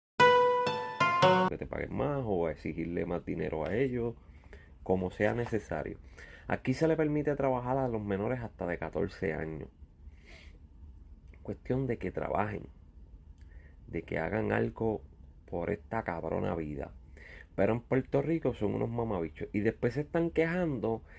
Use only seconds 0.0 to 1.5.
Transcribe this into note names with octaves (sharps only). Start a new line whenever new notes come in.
B4
A5
F4
F#3